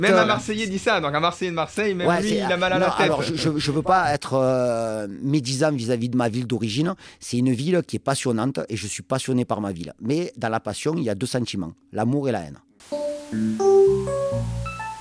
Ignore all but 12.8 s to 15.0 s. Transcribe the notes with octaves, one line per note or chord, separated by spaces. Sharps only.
D4
A2
G4
C2
C#5
A#1
E6
A5